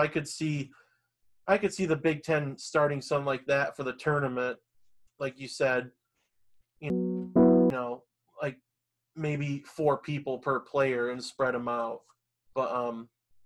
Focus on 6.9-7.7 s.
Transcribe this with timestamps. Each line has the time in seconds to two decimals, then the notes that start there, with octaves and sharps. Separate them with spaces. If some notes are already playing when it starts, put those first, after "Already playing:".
Already playing: F#3 B3
7.35 F#3 B3 E4